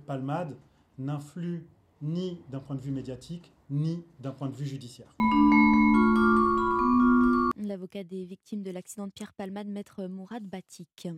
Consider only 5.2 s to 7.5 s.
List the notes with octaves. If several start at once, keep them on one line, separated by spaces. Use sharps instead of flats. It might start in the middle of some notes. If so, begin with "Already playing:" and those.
Already playing: A3 B5
D4
A3
A3
F4 C#6
F4 D6
F4 C#6
F4 B5
D6
B3 C#6
F4
F4 D6
C#6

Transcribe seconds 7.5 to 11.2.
L'avocat des victimes de l'accident de Pierre Palmade, maître Mourad Batik.